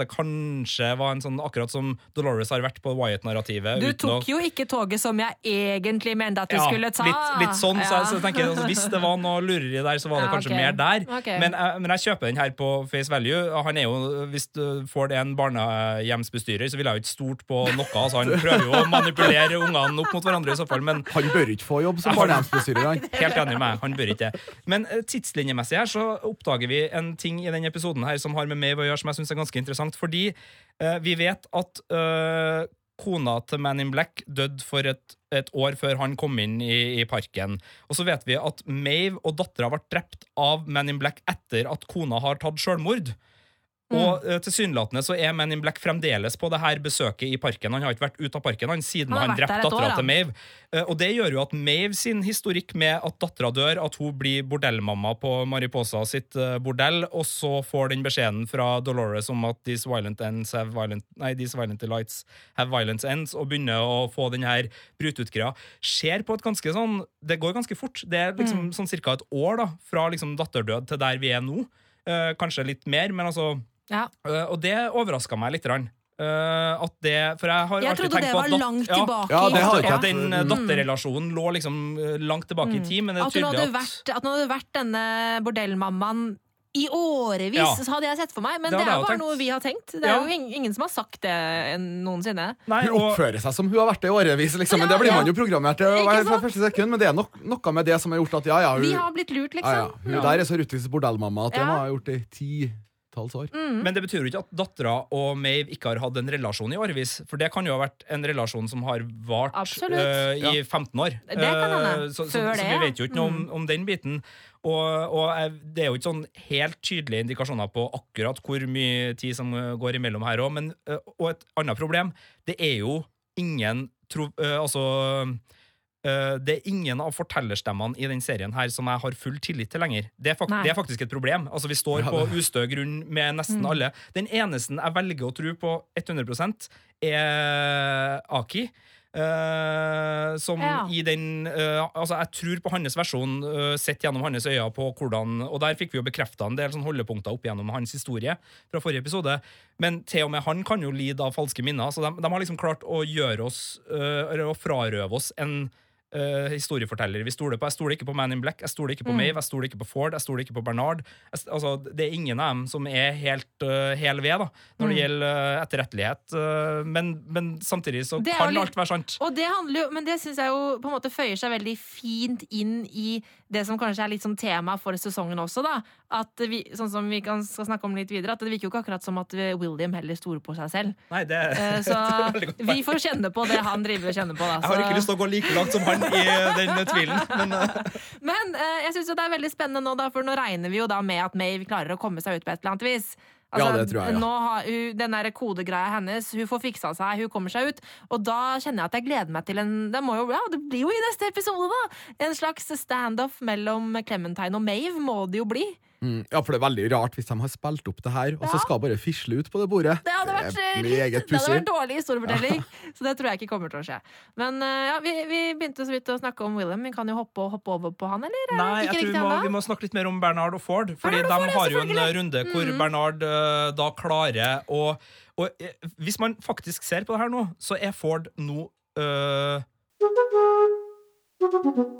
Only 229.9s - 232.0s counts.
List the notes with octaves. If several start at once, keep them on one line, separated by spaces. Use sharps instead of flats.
G#4
B4
G#4
F#4
F#4
C#4
B3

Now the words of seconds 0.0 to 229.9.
at det kanskje var en sånn Akkurat som Dolores har vært på Wyatt-narrativet Du uten tok å- jo ikke toget som jeg egentlig mente at du ja, skulle ta. litt, litt sånn, så, jeg, så Ja. jeg tenker altså, Hvis det var noe lureri der, så var det Ja, kanskje okay. mer der. Okay. Men, jeg- men jeg kjøper den her på face value. Han er jo, Hvis du får det en barnehjemsbestyrer, så vil jeg jo ikke stort på noe. Altså, han prøver jo å manipulere ungene opp mot hverandre, i så fall. Men Han bør ikke få jobb som barnehjemsbestyrer. han. Helt enig med meg, han bør ikke. Men eh, tidslinjemessig her så oppdager vi en ting i denne episoden her som har med Maeve å gjøre, som jeg syns er ganske interessant. Fordi eh, vi vet at eh, kona til Man in Black døde for et, et år før han kom inn i, i parken. Og så vet vi at Maeve og dattera ble drept av Man in Black etter at kona har tatt selvmord. Og uh, tilsynelatende så er Men in Black fremdeles på det her besøket i parken. Han har ikke vært ute av parken han siden Han han, drepte dattera til Mave. Eh, og det gjør jo at Mave sin historikk med at dattera dør, at hun blir bordellmamma på Mariposa sitt eh, bordell, og så får den beskjeden fra Dolores om at these violent ends have violent Nei, these violent delights have violent ends, og begynner å få den her bryte-ut-greia, skjer på et ganske sånn Det går ganske fort. Det er liksom sånn cirka et år da, fra liksom datterdød til der vi er nå. Kanskje litt mer, men altså Ja. Uh, og det overraska meg litt. Rann. Uh, at det, for jeg har Jeg alltid trodde tenkt det på var at dat- langt ja, tilbake. Ja, det har i At den mm. datterrelasjonen lå liksom eh, langt tilbake i tid, men det er At hun hadde at vært, at hun hadde vært denne bordellmammaen i årevis, Ja. så hadde jeg sett for meg. Men Det det, er jo bare tenkt. noe vi har tenkt. Det er Ja. jo ingen som har sagt det noensinne. Nei, Hun oppfører seg som hun har vært det i årevis, liksom. Men det blir Ja, ja. man jo programmert til fra første sekund. Men det er nok, noe med det som har gjort at ja, ja, hun, Vi har blitt lurt, ja, ja, liksom. hun Ja. der er så rutinsk bordellmamma at det Ja. må ha gjort i titalls år. Mm. men det betyr jo ikke at dattera og Mave ikke har hatt en relasjon i årevis. For det kan jo ha vært en relasjon som har vart eh, i Ja. 15 år. Det kan hende. Uh, så, så, Før så vi vet jo ikke noe om, Mm. om den biten. Og, og det er jo ikke sånn helt tydelige indikasjoner på akkurat hvor mye tid som eh, går imellom her òg. Men eh, Og et annet problem, det er jo ingen tro, eh, Altså eh, det er ingen av fortellerstemmene i den serien her som jeg har full tillit til lenger. Det er, fak det er faktisk et problem. Altså Vi står Ja, på ustø grunn med nesten Mm. alle. Den eneste jeg velger å tro på 100% er Aki. Uh, som Ja. i den uh, Altså, jeg tror på hans versjon, uh, sett gjennom hans øyne på hvordan Og der fikk vi jo bekrefta en del sånn holdepunkter opp gjennom hans historie fra forrige episode. Men til og med han kan jo lide av falske minner. Så de, de har liksom klart å gjøre oss uh, Eller å frarøve oss en uh, historiefortellere vi stoler på. Jeg stoler ikke på Man in Black, jeg stoler ikke på Mave, jeg stoler ikke på Ford, jeg stoler ikke på Bernard. Jeg, altså, det er ingen av dem som er helt uh, hel ved da, når det gjelder uh, etterrettelighet. Men, men samtidig så kan litt- alt være sant. Og det handler jo, Men det syns jeg jo på en måte føyer seg veldig fint inn i det som kanskje er litt sånn tema for sesongen også. da At vi, Sånn som vi kan, skal snakke om litt videre At det virker jo ikke akkurat som at William heller stoler på seg selv. Nei, det, uh, Så det vi får kjenne på det han driver og kjenner på. Da. Jeg har ikke lyst til å gå like langt som han i den tvilen. Men uh, Men uh, jeg synes jo det er veldig spennende nå, da, for nå regner vi jo da med at May klarer å komme seg ut på et eller annet vis. Altså, Ja, det tror jeg, ja. Nå har hun, Den der kodegreia hennes, hun får fiksa seg, hun kommer seg ut. Og da kjenner jeg at jeg gleder meg til en Det, må jo, ja, det blir jo i neste episode, da! En slags standoff mellom Clementine og Maeve må det jo bli. Mm. Ja, for det er veldig rart hvis de har spilt opp det her, og så skal bare fisle ut på det bordet. Det hadde vært, det er meget det hadde vært dårlig historiefortelling, så det tror jeg ikke kommer til å skje. Men eh, ja, vi, vi begynte så vidt å snakke om William. Vi kan jo hoppe, hoppe over på han, eller? Er nei, jeg tror vi må, vi må snakke litt mer om Bernard og Ford. Fordi Bernard og Ford, de ja, har jo en runde hvor Mm. Bernard uh, da klarer å og, eh, Hvis man faktisk ser på det her nå, så er Ford nå uh,